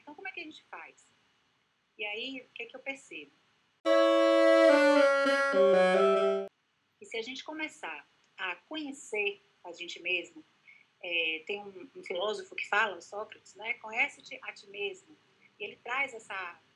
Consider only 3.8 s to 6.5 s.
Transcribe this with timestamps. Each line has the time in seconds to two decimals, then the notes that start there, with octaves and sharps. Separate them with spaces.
3.86 E4 C#5
4.69 D4
4.97 C#4
5.26 C#4
5.53 G3 C#5
5.73 F#3
5.95 G3 E5
6.16 G3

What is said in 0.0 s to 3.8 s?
Então, como é que a gente faz? E aí, o que, é que eu percebo?